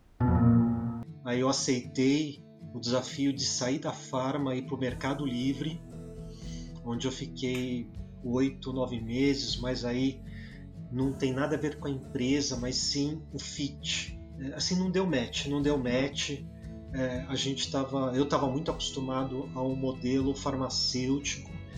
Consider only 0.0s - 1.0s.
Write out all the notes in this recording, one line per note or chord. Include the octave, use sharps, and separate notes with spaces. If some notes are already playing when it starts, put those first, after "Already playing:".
B2
F2
A#2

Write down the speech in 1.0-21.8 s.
Aí eu aceitei o desafio de sair da farma e ir para o Mercado Livre, onde eu fiquei oito, nove meses, mas aí não tem nada a ver com a empresa, mas sim o fit. É, assim, não deu match, não deu match. É, a gente estava, eu estava muito acostumado a um modelo farmacêutico.